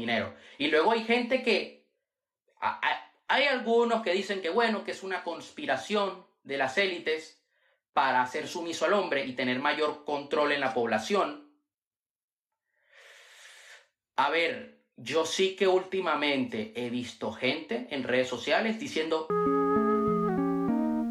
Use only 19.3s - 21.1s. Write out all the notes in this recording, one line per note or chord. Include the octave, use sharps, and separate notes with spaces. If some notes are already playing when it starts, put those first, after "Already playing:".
Already playing: F3 G#4
C#4
A3
F3
F#4
C#4 G4
A#3 D#4